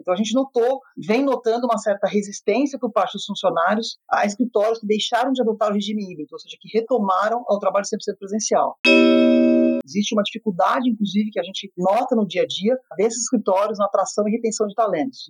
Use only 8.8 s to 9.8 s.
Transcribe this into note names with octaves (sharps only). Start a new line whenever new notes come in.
B3 E4 G4 C#5 D#5